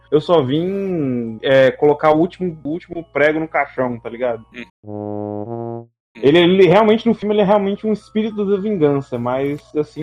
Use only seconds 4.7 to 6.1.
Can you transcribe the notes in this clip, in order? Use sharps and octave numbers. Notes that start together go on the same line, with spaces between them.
G#2
A#2